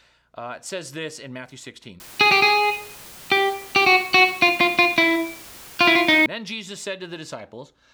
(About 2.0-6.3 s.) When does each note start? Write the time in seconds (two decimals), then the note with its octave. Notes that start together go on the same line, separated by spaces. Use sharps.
2.21 G#4
2.32 G4
2.42 G#4
3.32 G4
3.76 G4
3.86 F#4
4.14 F#4
4.42 F4
4.61 F4
4.79 F4
4.98 E4
5.81 F4
5.87 E4
5.95 F4
6.08 D#4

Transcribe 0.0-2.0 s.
Uh, it says this in Matthew 16.